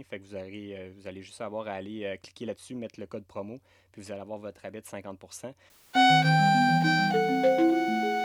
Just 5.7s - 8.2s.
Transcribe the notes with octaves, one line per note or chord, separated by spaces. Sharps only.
C4 F#5
D#3
D#3 G5
G3
B3
E3
D#4 G5
G3
A4 F#5
C4
C5
E4
F4 F#5
A3
G#4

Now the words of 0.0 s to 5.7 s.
Fait que vous, allez, euh, vous allez juste avoir à aller euh, cliquer là-dessus, mettre le code promo, puis vous allez avoir votre rabais de 50%